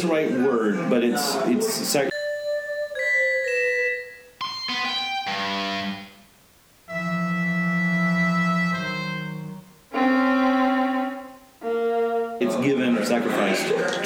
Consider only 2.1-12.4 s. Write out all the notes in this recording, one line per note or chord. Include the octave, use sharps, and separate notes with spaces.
D5 A6
C5 G#6 B6
B4 A#6 E7
C6
B3
G5
G2
E3 F3 E5
D#3 F#3 C5
C4 C#4
A#3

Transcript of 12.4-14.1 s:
it's given or sacrificed